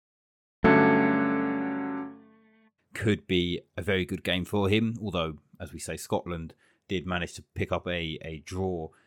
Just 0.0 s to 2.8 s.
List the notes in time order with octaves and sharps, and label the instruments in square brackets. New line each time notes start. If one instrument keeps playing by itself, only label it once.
[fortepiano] G2 D3 F#3 [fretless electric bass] A3 [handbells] C#4 G#6 C#7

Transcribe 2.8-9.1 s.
could be a very good game for him, although, as we say, Scotland did manage to pick up a, a draw